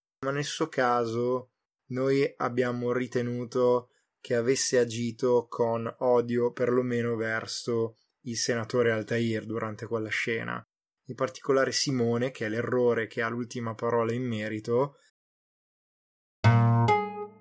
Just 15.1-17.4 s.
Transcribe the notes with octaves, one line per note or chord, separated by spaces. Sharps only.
A#2
G#4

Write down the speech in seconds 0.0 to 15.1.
ma nel suo caso noi abbiamo ritenuto che avesse agito con odio perlomeno verso il senatore Altair durante quella scena, in particolare Simone, che è l'errore che ha l'ultima parola in merito,